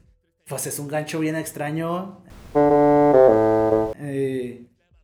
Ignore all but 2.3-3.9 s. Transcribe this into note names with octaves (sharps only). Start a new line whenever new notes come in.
D3
D3
C3
A2
A2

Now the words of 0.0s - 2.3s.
pues es un gancho bien extraño.